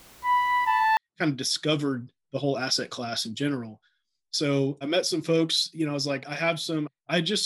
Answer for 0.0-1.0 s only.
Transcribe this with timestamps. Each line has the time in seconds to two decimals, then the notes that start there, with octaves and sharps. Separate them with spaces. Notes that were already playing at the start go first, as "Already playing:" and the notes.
0.25 B5
0.67 A5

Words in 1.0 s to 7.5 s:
kind of discovered the whole asset class in general. So I met some folks, you know, I was like, I have some, I just